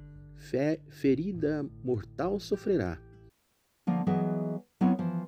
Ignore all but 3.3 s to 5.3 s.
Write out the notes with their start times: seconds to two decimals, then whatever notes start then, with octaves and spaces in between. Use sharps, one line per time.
3.87 D3 F3 A#3
4.06 E3 F#3 B3 G#4 D#5 E5
4.81 F#3 B3 C4 E4 A#4 C#5
4.99 E3 F3 C5